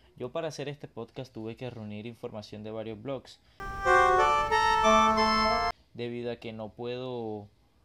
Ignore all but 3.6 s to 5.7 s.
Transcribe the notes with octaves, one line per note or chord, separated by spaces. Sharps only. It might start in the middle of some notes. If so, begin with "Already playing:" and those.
Already playing: G4
F#4 C5
A4 D5
A4 A#5
A3 D6
A4 C6
A#3